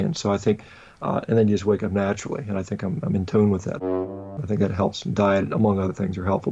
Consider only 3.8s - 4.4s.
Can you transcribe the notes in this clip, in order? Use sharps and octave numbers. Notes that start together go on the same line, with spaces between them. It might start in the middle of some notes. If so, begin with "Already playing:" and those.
Already playing: F#2
G2